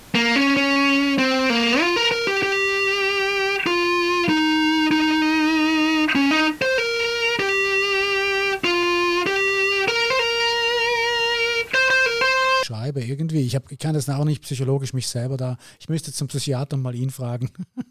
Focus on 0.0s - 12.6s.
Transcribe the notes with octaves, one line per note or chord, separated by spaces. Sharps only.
A#3
C#4
C#4
C4
A#3
F4
A#4
A#4
G4
G4
F4
D#4
D#4
C#4
D#4
C5
A#4
G4
F4
G4
A#4
C5
A#4
C5
C5
A#4
C5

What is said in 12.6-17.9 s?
schreibe, irgendwie. Ich, hab, ich kann das auch nicht psychologisch mich selber da. Ich müsste zum Psychiater mal ihn fragen.